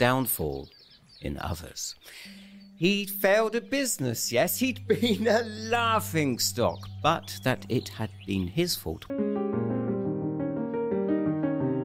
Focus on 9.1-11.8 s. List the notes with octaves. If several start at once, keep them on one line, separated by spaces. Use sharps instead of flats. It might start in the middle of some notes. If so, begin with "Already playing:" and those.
Already playing: C#4
G#3
G4
A#2
C4
G3
D#3
D#3
C#4
A#3
A#4
G3
D#4
D#3
C#4
C3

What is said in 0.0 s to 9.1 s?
downfall in others. He'd failed at business, yes, he'd been a laughing stock, but that it had been his fault